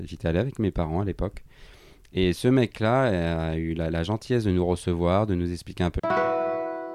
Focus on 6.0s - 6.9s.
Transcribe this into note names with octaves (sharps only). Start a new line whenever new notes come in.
E4
F#4
B4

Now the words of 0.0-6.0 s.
J'étais allé avec mes parents à l'époque. Et ce mec-là a eu la, gentillesse de nous recevoir, de nous expliquer un peu